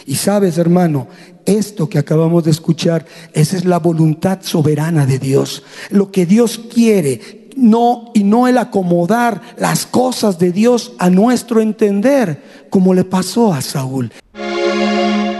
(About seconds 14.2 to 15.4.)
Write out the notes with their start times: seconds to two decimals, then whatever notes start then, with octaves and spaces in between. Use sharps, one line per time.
14.33 G#3 F4 C#5 F5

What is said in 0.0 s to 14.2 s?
Y sabes, hermano, esto que acabamos de escuchar, esa es la voluntad soberana de Dios. Lo que Dios quiere, no y no el acomodar las cosas de Dios a nuestro entender, como le pasó a Saúl.